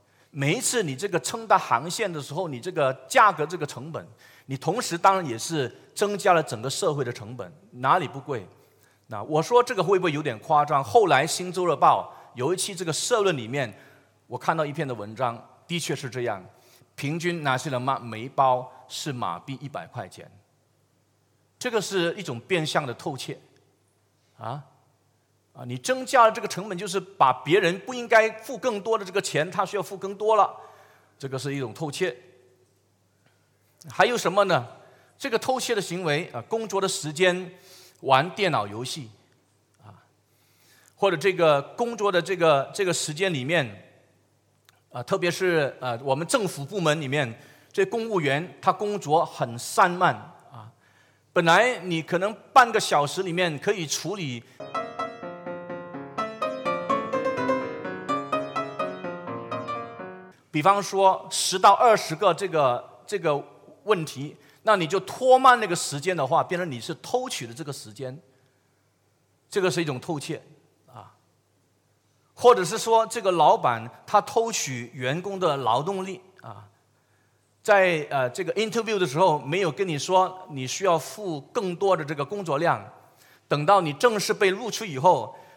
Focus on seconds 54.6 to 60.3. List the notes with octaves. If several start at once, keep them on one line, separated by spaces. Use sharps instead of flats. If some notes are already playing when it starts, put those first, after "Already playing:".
Already playing: C#3 D#5
A#3 E5
A#3 E5
F3
F3
F3
C#3
A3 E5
C4 D#5
F3 D5
A3 C#5
D#3 C5
C5
C3 B4
C5
D#3
F#3
C#3 D5
C#3 D#5
C#3 E5
F#3 D#5
F3
A#2
A#2 D#5
D5
A#3
F#3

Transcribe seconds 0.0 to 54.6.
每一次你这个称大航线的时候，你这个价格这个成本，你同时当然也是增加了整个社会的成本，哪里不贵？那我说这个会不会有点夸张？后来《新洲日报》有一期这个社论里面，我看到一篇的文章，的确是这样，平均拿西人卖每一包是马币一百块钱，这个是一种变相的偷窃，啊啊！你增加了这个成本，就是把别人不应该付更多的这个钱，他需要付更多了，这个是一种偷窃。还有什么呢？这个偷窃的行为啊，工作的时间玩电脑游戏啊，或者这个工作的这个这个时间里面啊，特别是呃，我们政府部门里面这公务员他工作很散漫。本来你可能半个小时里面可以处理，